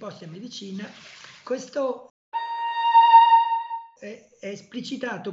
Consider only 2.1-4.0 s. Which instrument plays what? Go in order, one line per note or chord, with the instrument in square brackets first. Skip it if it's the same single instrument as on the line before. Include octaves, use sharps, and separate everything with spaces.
[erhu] A#5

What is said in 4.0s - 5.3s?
è, è esplicitato